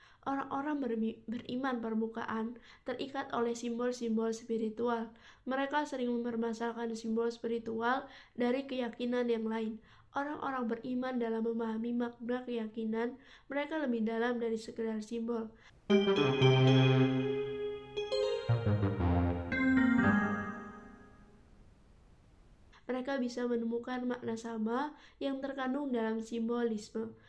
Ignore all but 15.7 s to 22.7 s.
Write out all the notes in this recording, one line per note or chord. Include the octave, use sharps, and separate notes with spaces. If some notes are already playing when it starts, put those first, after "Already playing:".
G#3 G4
G3
D3 G#4
C3
C3 G4
G#4
G#4
C5
A#4
A#2
G#2
G2
F2
C4
A#3
G3
G2 G#3